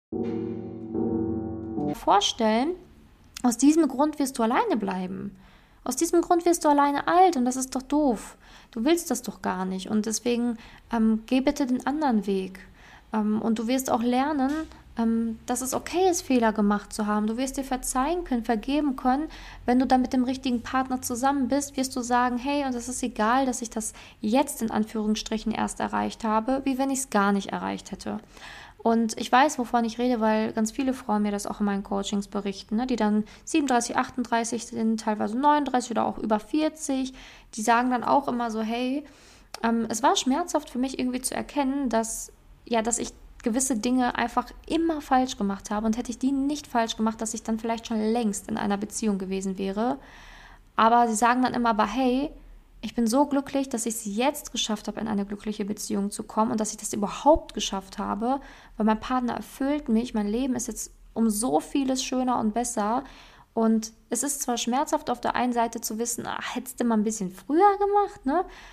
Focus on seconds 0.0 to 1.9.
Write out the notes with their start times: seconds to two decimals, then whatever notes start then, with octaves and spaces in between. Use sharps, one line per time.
0.12 A2 F#3 A#3
0.94 A2 F#3 A#3
1.77 D3 G3